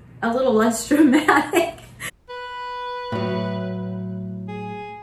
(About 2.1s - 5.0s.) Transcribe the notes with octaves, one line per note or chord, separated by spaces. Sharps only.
B4
A2 F#3
G#4